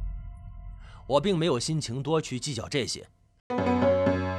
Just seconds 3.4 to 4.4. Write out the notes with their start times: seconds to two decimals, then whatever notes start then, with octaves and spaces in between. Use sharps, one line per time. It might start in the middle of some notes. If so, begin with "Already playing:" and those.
3.50 B3
3.58 F#2
3.66 B3
3.82 F#2 C#4
4.06 F#2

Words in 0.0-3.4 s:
我并没有心情多去计较这些，